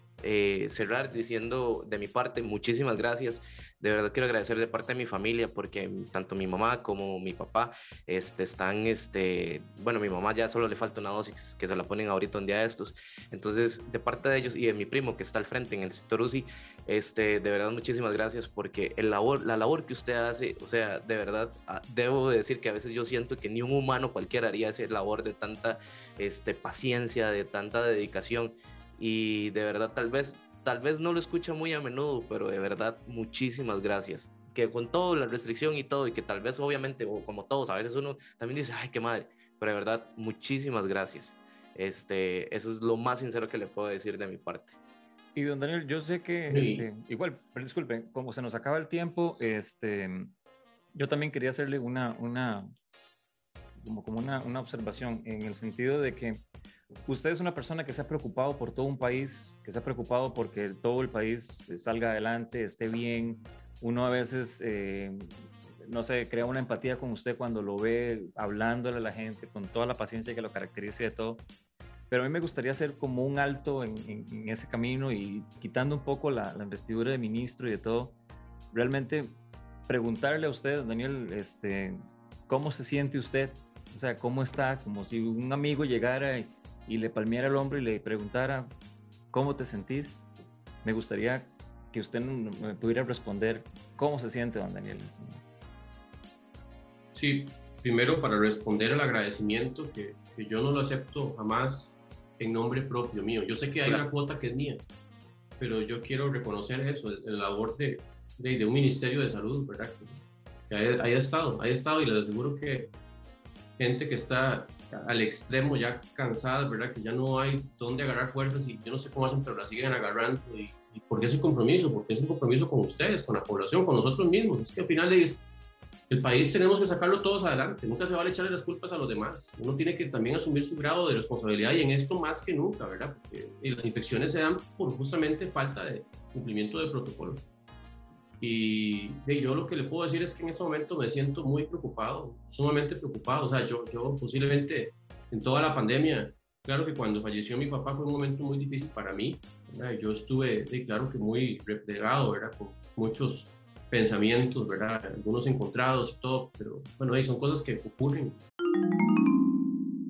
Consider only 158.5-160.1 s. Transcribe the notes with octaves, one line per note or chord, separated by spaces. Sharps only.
F4
D#4
G3
F3
G#3
A#3
D#4
C#4
C4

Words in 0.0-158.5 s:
eh, cerrar diciendo de mi parte muchísimas gracias. De verdad quiero agradecer de parte de mi familia porque tanto mi mamá como mi papá este, están, este, bueno, mi mamá ya solo le falta una dosis que se la ponen ahorita un día de estos. Entonces, de parte de ellos y de mi primo que está al frente en el sector UCI, este, de verdad muchísimas gracias porque el labor, la labor que usted hace, o sea, de verdad, ah, debo decir que a veces yo siento que ni un humano cualquiera haría esa labor de tanta este, paciencia, de tanta dedicación y de verdad tal vez tal vez no lo escucha muy a menudo, pero de verdad muchísimas gracias. Que con toda la restricción y todo, y que tal vez obviamente, o como todos, a veces uno también dice, ay, qué madre, pero de verdad muchísimas gracias. Este, eso es lo más sincero que le puedo decir de mi parte. Y don Daniel, yo sé que, este, igual, pero disculpen, como se nos acaba el tiempo, este, yo también quería hacerle una, una, como, como una, una observación en el sentido de que usted es una persona que se ha preocupado por todo un país, que se ha preocupado porque todo el país salga adelante, esté bien. Uno a veces, eh, no sé, crea una empatía con usted cuando lo ve hablándole a la gente con toda la paciencia que lo caracteriza y de todo. Pero a mí me gustaría hacer como un alto en, ese camino y quitando un poco la, la, investidura de ministro y de todo, realmente preguntarle a usted, Daniel, este, ¿cómo se siente usted? O sea, ¿cómo está? Como si un amigo llegara y y le palmeara el hombro y le preguntara, ¿cómo te sentís? Me gustaría que usted me pudiera responder cómo se siente, don Daniel. Sí, primero para responder al agradecimiento, que, que, yo no lo acepto jamás en nombre propio mío. Yo sé que hay una cuota que es mía, pero yo quiero reconocer eso, el, labor de, de, un Ministerio de Salud, ¿verdad? Que, haya, haya, estado, haya estado y les aseguro que gente que está al extremo, ya cansadas, ¿verdad? Que ya no hay dónde agarrar fuerzas y yo no sé cómo hacen, pero la siguen agarrando. ¿Y, y por qué ese compromiso? Porque es un compromiso con ustedes, con la población, con nosotros mismos. Es que al final es, el país tenemos que sacarlo todos adelante, nunca se vale echarle las culpas a los demás, uno tiene que también asumir su grado de responsabilidad y en esto más que nunca, ¿verdad? Porque las infecciones se dan por justamente falta de cumplimiento de protocolos. Y yo lo que le puedo decir es que en este momento me siento muy preocupado, sumamente preocupado. O sea, yo, yo posiblemente en toda la pandemia, claro que cuando falleció mi papá fue un momento muy difícil para mí. Yo estuve, claro que muy replegado, ¿verdad? Con muchos pensamientos, ¿verdad? Algunos encontrados y todo, pero bueno, ahí son cosas que ocurren.